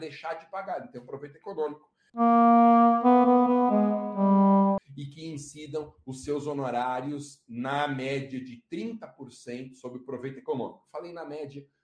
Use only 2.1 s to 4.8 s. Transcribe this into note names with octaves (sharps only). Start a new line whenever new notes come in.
A#3
B3
B3
B3
G#3
G3